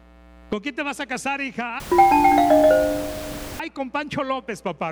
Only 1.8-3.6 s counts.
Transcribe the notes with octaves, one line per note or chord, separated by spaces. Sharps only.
F4
G5
D4 A5
G5
D4
F5
D4 D#5
D#5
C5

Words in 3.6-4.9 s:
Ay, con Pancho López, papá.